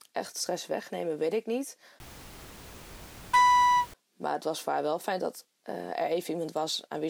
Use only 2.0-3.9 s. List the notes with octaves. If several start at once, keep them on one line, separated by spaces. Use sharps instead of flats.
B5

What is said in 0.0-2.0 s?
Echt stress wegnemen weet ik niet.